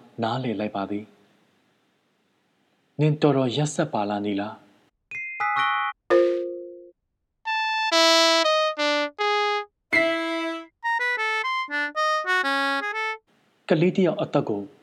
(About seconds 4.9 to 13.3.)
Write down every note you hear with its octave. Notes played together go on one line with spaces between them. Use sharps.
C7 D#7
G#5 D#6 E6 F#6 B6
C#6 E6 F#6 A#6 D7 G7
F4 A#4 C5
A5
E4
D#5
D4
G#4
E4 E5 B6 C7
A#5
B4
A4
C6
D4
D#5
F#4
C#4
G#4
A4